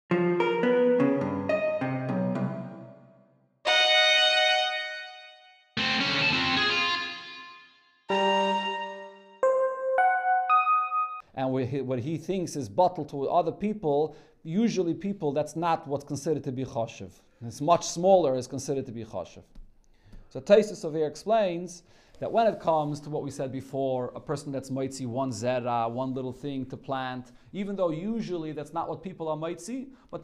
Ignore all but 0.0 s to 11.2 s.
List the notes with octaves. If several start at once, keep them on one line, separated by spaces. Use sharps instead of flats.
F3
A#4
B3
C#3
G2
D#5
C3
B1
C2
D#5 F#5
A3 C4
D3 C#4
D#2 A5
C4 F4
G#4
F4
G3 A#5
C5
F#5
D#6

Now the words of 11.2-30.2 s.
and what he thinks is bottled to other people, usually people that's not what's considered to be choshev. It's much smaller is considered to be choshev. So Tosfos over here explains that when it comes to what we said before, a person that's mitzi one zera, one little thing to plant, even though usually that's not what people are mitzi, but